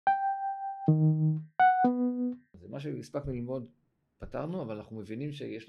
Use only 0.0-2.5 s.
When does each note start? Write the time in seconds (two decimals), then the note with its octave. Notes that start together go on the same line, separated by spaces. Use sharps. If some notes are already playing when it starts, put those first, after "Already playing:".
0.07 G5
0.88 D#3
1.60 F#5
1.84 B3